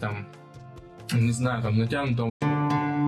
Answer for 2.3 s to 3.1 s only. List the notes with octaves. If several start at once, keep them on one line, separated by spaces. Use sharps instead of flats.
D3
D3